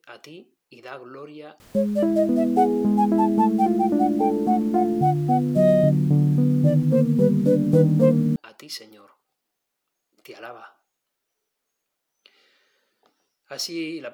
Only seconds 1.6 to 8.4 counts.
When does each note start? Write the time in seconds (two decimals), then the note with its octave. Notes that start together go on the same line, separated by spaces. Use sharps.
1.75 G#3 C#5
1.96 D5
2.03 E4
2.16 D#5
2.29 B3
2.37 E5
2.57 G#4 F#5
2.85 G#3
2.98 G#5
3.12 E4
3.18 A5
3.38 A3 A5
3.59 G5
3.66 F4
3.79 G5
3.92 D4
3.99 F#5
4.20 A4 G5
4.47 A3 F#5
4.74 F4 F#5
5.01 D3 F#5
5.29 B3 F#5
5.56 F#3 D#5
5.83 D3
6.11 D3
6.38 B3
6.64 D#3 D5
6.91 A#3 C5
7.19 G3 B4
7.46 D4 B4
7.73 D#3 B4
8.00 A#3 C5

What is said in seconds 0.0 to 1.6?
a ti y da gloria